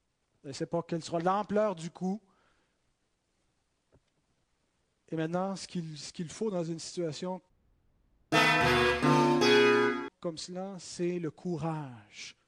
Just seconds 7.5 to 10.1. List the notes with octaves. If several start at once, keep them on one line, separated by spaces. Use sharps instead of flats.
D#3 A3 B3 D#4 F5
D2 A#2 A#3 B3
D3 B3 C#4 F4
B2 G#4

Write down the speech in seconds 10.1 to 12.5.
comme cela, c'est le courage